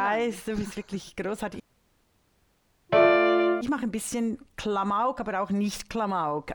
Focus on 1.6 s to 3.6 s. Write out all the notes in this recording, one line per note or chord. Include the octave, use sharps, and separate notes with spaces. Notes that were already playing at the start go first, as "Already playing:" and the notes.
A3 F4 D5